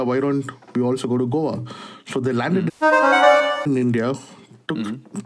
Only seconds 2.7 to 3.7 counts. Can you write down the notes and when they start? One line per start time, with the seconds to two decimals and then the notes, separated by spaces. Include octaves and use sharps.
2.82 D#4
2.92 C5
3.02 C#4
3.12 F#5
3.22 D5